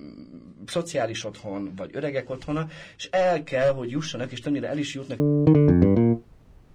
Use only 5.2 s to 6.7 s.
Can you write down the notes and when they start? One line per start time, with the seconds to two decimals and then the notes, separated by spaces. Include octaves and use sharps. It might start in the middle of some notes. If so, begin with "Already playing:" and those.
Already playing: D3
5.47 D#3
5.55 D3
5.68 F2
5.82 G2
5.96 A#2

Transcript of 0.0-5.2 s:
szociális otthon, vagy öregek otthona, és el kell, hogy jussanak, és többnyire el is jutnak